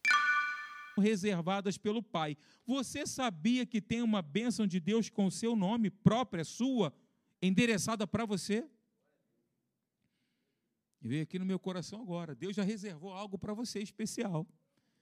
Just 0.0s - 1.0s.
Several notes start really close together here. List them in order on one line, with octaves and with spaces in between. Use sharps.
D7 A6 F#6 D6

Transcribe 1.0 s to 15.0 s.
reservadas pelo Pai. Você sabia que tem uma bênção de Deus com seu nome própria, sua? Endereçada para você. E veio aqui no meu coração agora. Deus já reservou algo para você especial.